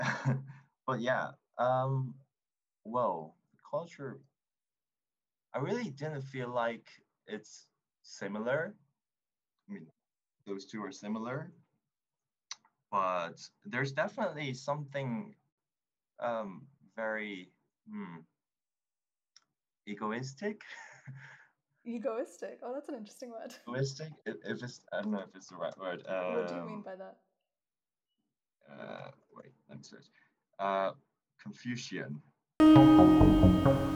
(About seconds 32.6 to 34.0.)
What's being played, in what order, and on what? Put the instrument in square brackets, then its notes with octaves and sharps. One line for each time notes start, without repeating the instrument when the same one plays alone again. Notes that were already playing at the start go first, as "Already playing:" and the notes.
Already playing: [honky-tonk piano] D#4
[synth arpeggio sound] C#3
F#2
G1
F#2
C#3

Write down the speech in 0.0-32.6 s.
but yeah, um, well, the culture. I really didn't feel like it's similar. I mean, those two are similar, but there's definitely something um, very hmm, egoistic. Egoistic. Oh, that's an interesting word. egoistic, if, if it's I don't know if it's the right word. Um, what do you mean by that? Uh, wait, let me search. Uh, Confucian.